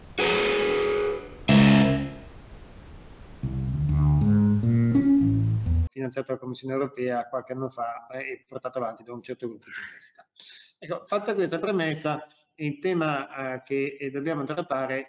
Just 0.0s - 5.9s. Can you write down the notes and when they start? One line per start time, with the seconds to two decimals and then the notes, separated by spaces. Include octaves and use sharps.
0.19 F#4 G#4 B4
1.49 C#2 A#4 C5 E5
3.43 C2
3.74 D2
3.89 D2
4.21 G#2
4.63 A#2
4.95 C#4
5.21 A1
5.66 E2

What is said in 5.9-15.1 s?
finanziato dalla Commissione europea qualche anno fa e portato avanti da un certo gruppo di università. Ecco, fatta questa premessa, il tema eh, che dobbiamo trattare